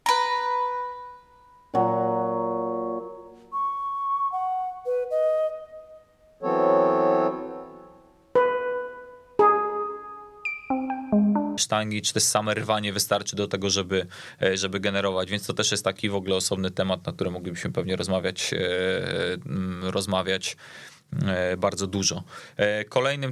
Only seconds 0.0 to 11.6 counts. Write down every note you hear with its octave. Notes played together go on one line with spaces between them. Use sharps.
B4 A#5
A#2 F#3
C#6
F#5
B4
D#5
E3 F#3 B3 C4 A4 C#5
B4
G#4
D7
C4
G5
G#3
D4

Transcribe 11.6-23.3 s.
sztangi, czy też same rwanie wystarczy do tego, żeby, e, żeby generować, więc to też jest taki w ogóle osobny temat, na który moglibyśmy pewnie rozmawiać, e, rozmawiać e, bardzo dużo. Kolejnym